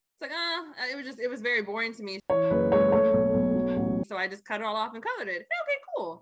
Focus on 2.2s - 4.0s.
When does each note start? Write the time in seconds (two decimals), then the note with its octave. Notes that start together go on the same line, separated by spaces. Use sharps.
2.30 E3 C#5
2.51 F#1 B4
2.72 G#3 C#5
2.92 A3 C#5
3.13 B1
3.34 B1
3.55 F#3
3.76 A1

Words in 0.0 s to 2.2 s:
It's like, uh, it was just, it was very boring to me.